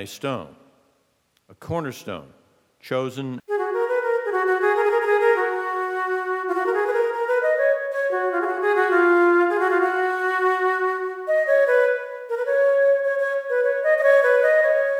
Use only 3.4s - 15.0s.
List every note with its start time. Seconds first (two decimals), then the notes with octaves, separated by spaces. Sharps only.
3.49 G#4
3.59 F#4
3.73 A#4
3.88 B4
4.03 A#4
4.25 G#4
4.32 F#4
4.47 F#4
4.62 G#4
4.76 A#4
4.84 G#4
4.91 A#4
5.02 A#4
5.06 G#4
5.21 A#4
5.36 F#4
6.48 F4
6.54 F#4
6.66 A#4
6.74 G#4
6.87 B4
6.93 A#4
7.13 A#4
7.28 B4
7.43 D#5
7.58 C#5
7.92 C#5
8.11 F#4
8.32 F4
8.41 G#4
8.46 F#4
8.61 G#4
8.76 F#4
8.91 F4
9.50 G#4
9.60 F#4
9.70 F4
9.81 F#4
11.27 D#5
11.47 C#5
11.67 B4
12.29 A#4
12.37 B4
12.46 C#5
13.05 C#5
13.19 C#5
13.50 B4
13.64 C#5
13.84 D#5
13.99 D#5
14.03 C#5
14.23 B4
14.43 D#5
14.63 C#5